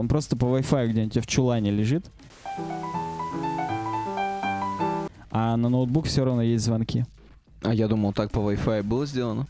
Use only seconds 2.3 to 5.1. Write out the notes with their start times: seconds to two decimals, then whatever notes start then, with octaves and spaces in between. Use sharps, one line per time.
2.45 G5
2.57 E3 G3
2.70 F#5
2.83 B5
2.94 E2 A5
3.19 B5
3.31 C#3 E3
3.43 A5
3.58 F#5
3.68 A2 G5
3.86 B5
3.93 A5
4.05 G3
4.17 G5
4.43 G2 G5
4.62 B5
4.79 E3 G3 A5